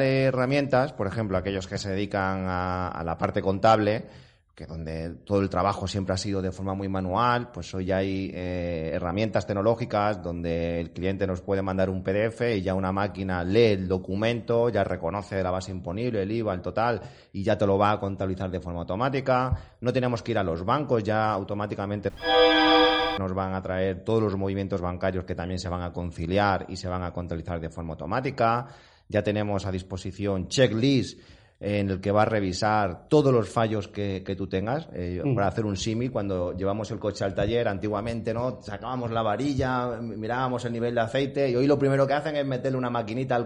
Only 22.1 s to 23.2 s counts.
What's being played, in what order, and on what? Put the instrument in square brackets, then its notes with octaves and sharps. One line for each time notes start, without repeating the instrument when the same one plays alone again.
[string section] D#4 B4 E5 G5 D6 G#6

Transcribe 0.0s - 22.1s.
herramientas, por ejemplo, aquellos que se dedican a la parte contable, que donde todo el trabajo siempre ha sido de forma muy manual, pues hoy hay eh, herramientas tecnológicas donde el cliente nos puede mandar un PDF y ya una máquina lee el documento, ya reconoce la base imponible, el IVA, el total, y ya te lo va a contabilizar de forma automática. No tenemos que ir a los bancos, ya automáticamente